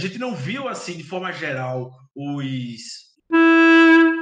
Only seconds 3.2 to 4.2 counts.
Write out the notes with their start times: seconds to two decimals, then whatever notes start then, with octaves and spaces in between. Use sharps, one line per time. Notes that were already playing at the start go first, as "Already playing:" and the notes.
3.33 E4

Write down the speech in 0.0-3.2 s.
gente não viu, assim, de forma geral, os